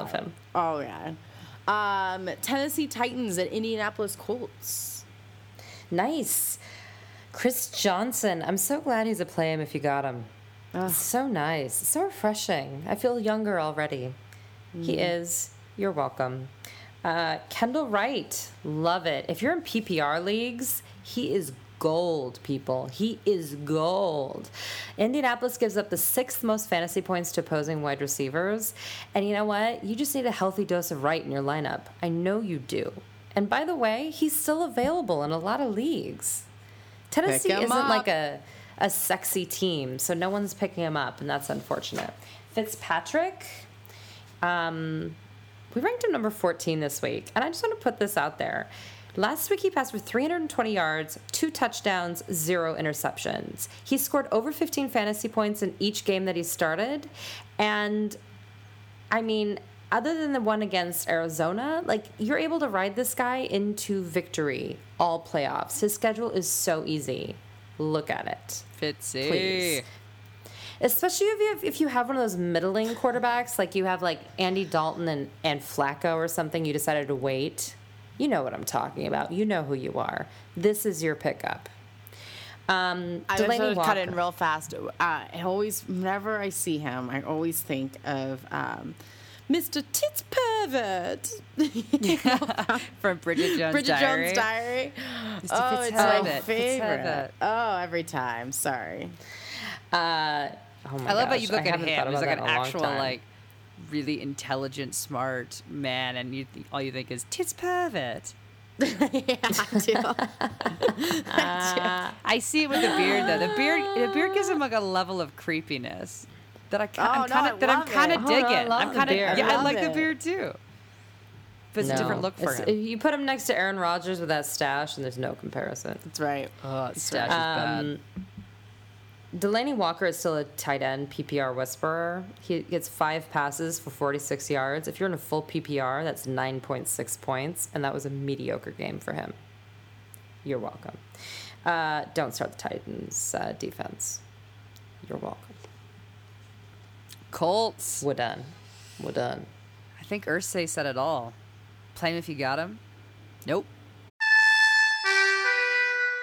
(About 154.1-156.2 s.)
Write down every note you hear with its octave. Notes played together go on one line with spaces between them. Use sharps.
A5
G4
B4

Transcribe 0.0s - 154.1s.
love him. Oh yeah. Um, Tennessee Titans at Indianapolis Colts. Nice. Chris Johnson. I'm so glad he's a play him if you got him. It's so nice. So refreshing. I feel younger already. He is. You're welcome. Uh, Kendall Wright. Love it. If you're in PPR leagues, he is gold, people. He is gold. Indianapolis gives up the sixth most fantasy points to opposing wide receivers. And you know what? You just need a healthy dose of Wright in your lineup. I know you do. And by the way, he's still available in a lot of leagues. Tennessee isn't up. like a, a sexy team, so no one's picking him up, and that's unfortunate. Fitzpatrick, um, we ranked him number 14 this week, and I just want to put this out there. Last week he passed for 320 yards, two touchdowns, zero interceptions. He scored over 15 fantasy points in each game that he started, and I mean, other than the one against Arizona, like you're able to ride this guy into victory all playoffs. His schedule is so easy. Look at it. Fitzy. Please. Especially if you have, if you have one of those middling quarterbacks, like you have like Andy Dalton and, and Flacco or something, you decided to wait. You know what I'm talking about. You know who you are. This is your pickup. Um, I just Delaney to cut in real fast. Uh, I always, whenever I see him, I always think of um, Mr. Tits Pervert. From Bridget Jones' Bridget Diary. Jones' Diary. Mr. Oh, it's my favorite. Fitzherbert. Oh, every time. Sorry. Uh, oh my I love gosh, how you look I at him. He's like an in a long actual, like, really intelligent, smart man, and you all you think is tits pervert. yeah, I do. Uh, I see it with the beard though. The beard, the beard gives him like a level of creepiness that I ki- Oh, I'm kind I of that I'm kind it. of Oh, no, I digging. love I'm kind of yeah. I I love like the beard too. But it's a different look for It's- him. You put him next to Aaron Rodgers with that stash, and there's no comparison. That's right. Oh, stash is bad. Um, Delanie Walker is still a tight end PPR whisperer. He gets five passes for 46 yards. If you're in a full PPR, that's 9.6 points, and that was a mediocre game for him. You're welcome. Uh, don't start the Titans uh, defense. You're welcome. Colts. We're done. We're done. I think Irsay said it all. Play him if you got him. Nope.